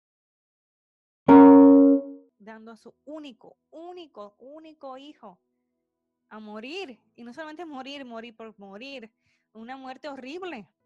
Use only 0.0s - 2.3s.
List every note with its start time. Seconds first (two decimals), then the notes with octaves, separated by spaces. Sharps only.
1.29 C#4 A#4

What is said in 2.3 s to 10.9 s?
Dando a su único, único, único hijo a morir. Y no solamente morir, morir por morir. Una muerte horrible.